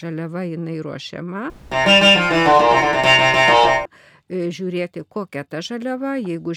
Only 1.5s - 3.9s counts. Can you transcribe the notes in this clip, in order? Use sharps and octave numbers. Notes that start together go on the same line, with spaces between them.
C3
G3
G3
F3
E3
D3
A#2
C3
D3
C3
C3
C3
C3
A#2
C3